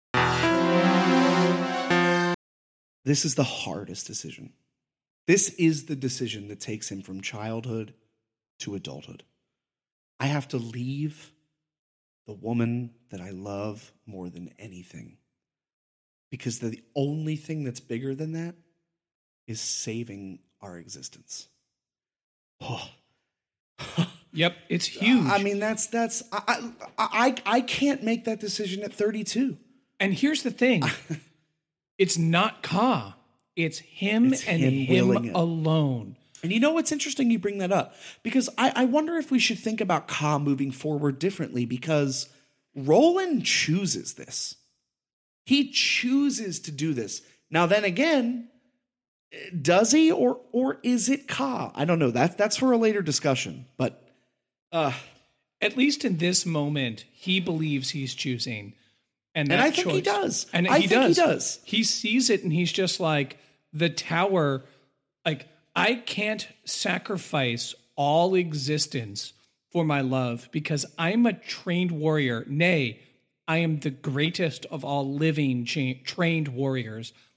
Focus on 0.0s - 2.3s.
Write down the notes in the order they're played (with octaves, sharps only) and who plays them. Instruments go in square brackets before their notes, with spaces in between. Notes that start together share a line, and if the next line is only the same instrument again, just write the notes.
[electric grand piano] E2 B2 [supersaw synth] F6 F#6 G#6
[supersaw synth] F3 F#3 C4 [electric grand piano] E4
[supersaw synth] C4 C#5 F#5
[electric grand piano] F3 [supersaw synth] C5 G6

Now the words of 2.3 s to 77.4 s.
this is the hardest decision. This is the decision that takes him from childhood to adulthood. I have to leave the woman that I love more than anything. Because the only thing that's bigger than that is saving our existence. Oh. Yep, it's huge. I mean, that's that's I, I I I can't make that decision at 32. and here's the thing it's not Ka, it's him It's and him him, alone. And you know what's interesting? You bring that up because I, I wonder if we should think about Ka moving forward differently because Roland chooses this. He chooses to do this. Now, then again, does he or or is it Ka? I don't know. That that's for a later discussion. But uh, At least in this moment, he believes he's choosing. And, And I think he does. And I he think he does. does. He sees it and he's just like, the tower, like, I can't sacrifice all existence for my love because I'm a trained warrior. Nay, I am the greatest of all living cha- trained warriors.